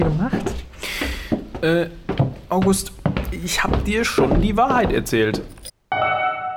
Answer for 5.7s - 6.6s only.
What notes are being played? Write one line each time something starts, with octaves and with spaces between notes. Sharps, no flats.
D#5 F#5 E6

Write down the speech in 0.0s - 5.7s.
gemacht? Äh, August, ich hab dir schon die Wahrheit erzählt.